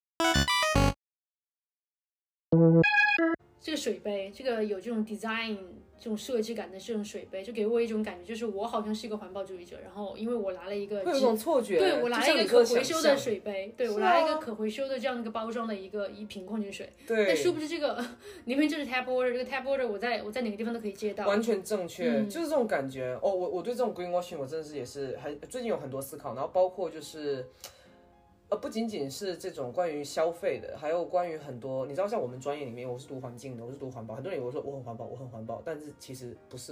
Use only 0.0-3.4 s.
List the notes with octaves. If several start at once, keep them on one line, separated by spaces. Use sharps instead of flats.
E4 F#5
C#2 F#6 A6
B5 D6
D#5
G1 C#4
E3
G#5
E4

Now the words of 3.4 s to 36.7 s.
这个水杯，这个有这种 design 这种设计感的这种水杯，就给我一种感觉，就是我好像是一个环保主义者。然后因为我拿了一个会有种错觉，对我拿了一个可回收的，水杯，对我拿了一个啊可回收的这样一个包装的一个一瓶矿泉水。对，但殊不知这个 里面就是 tap water，这个 tap water 我在我在哪个地方都可以接到。完全正确，嗯就是这种感觉。哦，我我对这种 greenwashing 我真的是也是很最近有很多思考，然后包括就是。呃，不仅仅是这种关于消费的，还有关于很多，你知道，像我们专业里面，我是读环境的，我是读环保，很多人以为说我很环保，我很环保，但是其实不是。